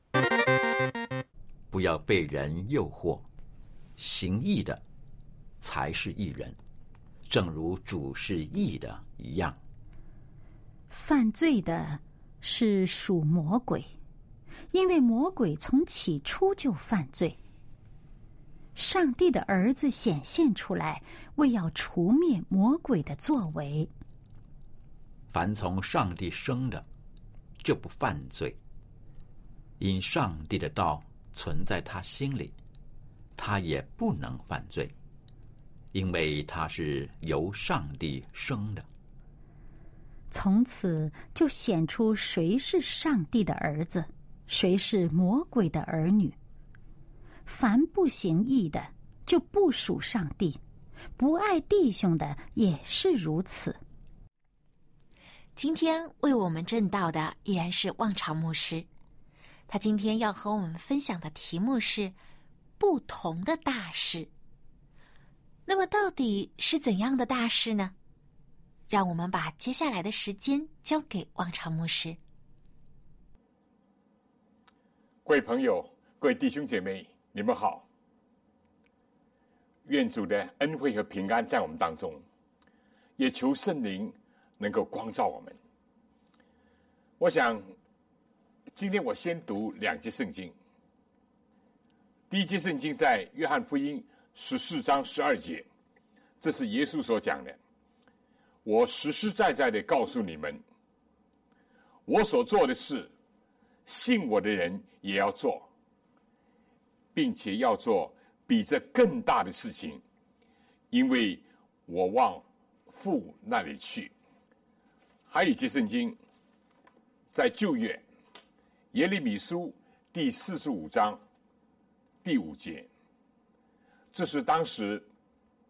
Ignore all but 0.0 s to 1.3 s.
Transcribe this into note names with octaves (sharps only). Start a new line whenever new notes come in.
C3 D4 G4
F4 A#4
A#3 G4 C5
A#4 D5
C3 G4 C5
A#3
C3
A#3
C3